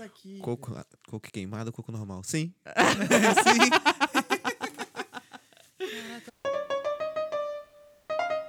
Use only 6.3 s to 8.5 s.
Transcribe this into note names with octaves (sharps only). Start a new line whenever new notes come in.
C#5
D5
C#5
D5
D#5
D#5
D5
D#5
F5
D#5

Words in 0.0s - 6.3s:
aqui. Coco, coco queimado ou coco normal? Sim. Caraca,